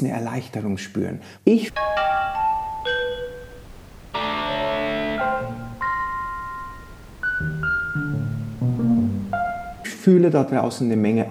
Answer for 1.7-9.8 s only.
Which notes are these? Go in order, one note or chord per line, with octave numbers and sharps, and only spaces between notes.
D#5 G#5 C#6 G#6
G5 D6 F6 A#6 E7 F#7
A5
B4 G6 F#7
A3 D4 A#5 D6
C#5
C5 G5 F6
A#2
C6 F6 A#6
F#6
D#2
F6
D3
A2
B2
A#3
G2
F5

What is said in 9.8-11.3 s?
fühle da draußen eine Menge